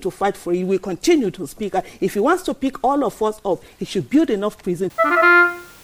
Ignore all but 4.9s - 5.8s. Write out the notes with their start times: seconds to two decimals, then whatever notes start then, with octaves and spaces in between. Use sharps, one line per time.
4.99 E5
5.04 D4
5.10 F4
5.16 E5
5.22 F4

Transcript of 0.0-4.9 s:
to fight for it. We'll continue to speak. If he wants to pick all of us up, he should build enough prison